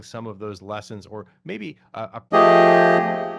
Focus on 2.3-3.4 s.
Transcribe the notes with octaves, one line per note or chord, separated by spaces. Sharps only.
F3 A3 G4 G#4 D#5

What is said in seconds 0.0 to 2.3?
some of those lessons, or maybe a, a